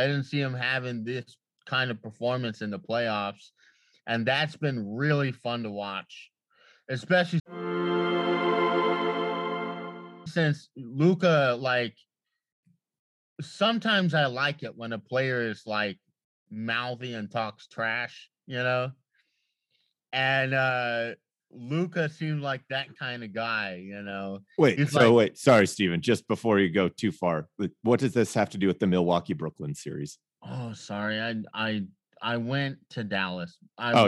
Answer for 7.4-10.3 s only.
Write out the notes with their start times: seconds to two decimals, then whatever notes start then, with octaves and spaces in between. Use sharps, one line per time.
7.51 F3 A#3 C#4 A4 F5 C6